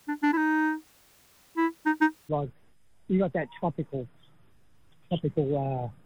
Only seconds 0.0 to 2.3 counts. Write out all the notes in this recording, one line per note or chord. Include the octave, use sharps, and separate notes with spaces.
D4
D4
E4
D#4
E4
D#4
D#4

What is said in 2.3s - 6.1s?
Like you got that tropical, tropical uh,